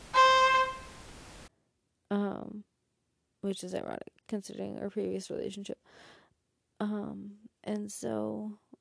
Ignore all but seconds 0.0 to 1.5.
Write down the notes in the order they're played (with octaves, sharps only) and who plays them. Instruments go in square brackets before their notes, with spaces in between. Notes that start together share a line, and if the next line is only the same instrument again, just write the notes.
[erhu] C5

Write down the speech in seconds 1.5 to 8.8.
Um, which is ironic considering our previous relationship. Um, and so